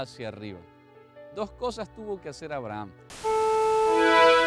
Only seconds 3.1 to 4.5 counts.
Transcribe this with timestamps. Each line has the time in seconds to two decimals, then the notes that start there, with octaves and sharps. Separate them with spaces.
3.25 A4
3.85 E4 B4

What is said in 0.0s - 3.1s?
hacia arriba. Dos cosas tuvo que hacer Abraham.